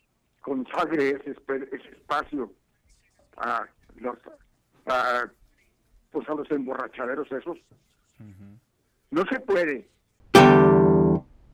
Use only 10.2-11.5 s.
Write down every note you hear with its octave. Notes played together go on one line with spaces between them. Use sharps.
E2 D3 G3 G4